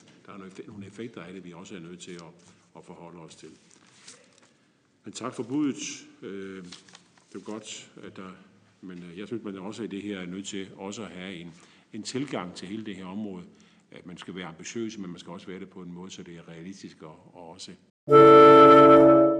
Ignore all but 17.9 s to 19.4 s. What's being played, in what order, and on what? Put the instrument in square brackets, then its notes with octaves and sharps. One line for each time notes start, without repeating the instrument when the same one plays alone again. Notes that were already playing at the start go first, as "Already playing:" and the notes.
[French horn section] C#3 E4 D5 [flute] A4